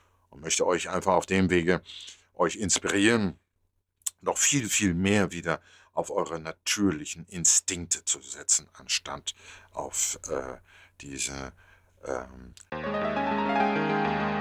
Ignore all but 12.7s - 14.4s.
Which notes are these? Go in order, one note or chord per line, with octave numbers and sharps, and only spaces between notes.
D#2 C5
C#5
G#3
D#5
D#2 E5
C#4 G#5
A5
G#3
A#5
C#4 F5
G#5
G#3 G5
D#3
G#3
D#2
G#3